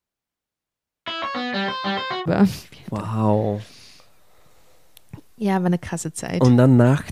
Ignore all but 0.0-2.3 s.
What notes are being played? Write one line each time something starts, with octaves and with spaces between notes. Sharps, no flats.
E4
C#5
B3
G3
C5
G3
C5
F#4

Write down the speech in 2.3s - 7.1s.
war. Wow. Ja, war eine krasse Zeit. Und dann nach